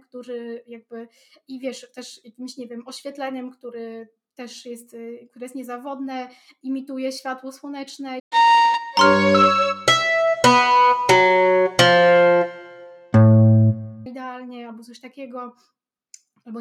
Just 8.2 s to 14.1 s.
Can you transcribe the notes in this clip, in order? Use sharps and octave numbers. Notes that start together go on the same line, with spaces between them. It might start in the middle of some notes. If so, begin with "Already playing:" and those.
A#5
G2 C#5 A#5 C6 F6
E6
E5
B3
F#3
F3
A2